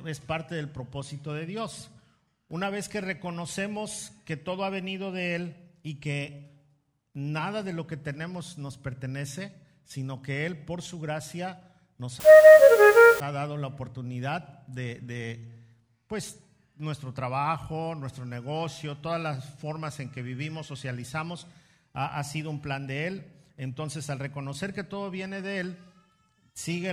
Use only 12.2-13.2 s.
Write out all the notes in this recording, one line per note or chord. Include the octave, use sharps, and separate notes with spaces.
D#5
D#5
C#5
A#4
G#4
A#4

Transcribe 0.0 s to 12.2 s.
es parte del propósito de Dios. Una vez que reconocemos que todo ha venido de Él y que nada de lo que tenemos nos pertenece, sino que Él por su gracia nos